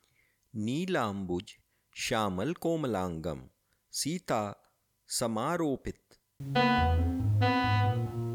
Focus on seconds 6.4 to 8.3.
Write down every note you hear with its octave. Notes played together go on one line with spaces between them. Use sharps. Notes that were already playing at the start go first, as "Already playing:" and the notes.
Already playing: C#3
A#3 B3
E2
C4
G#2
B3 C4
G#2
A#2
A#2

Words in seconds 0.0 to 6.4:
नीलाम्बुज श्यामल कोमलांगम, सीता समारोपित,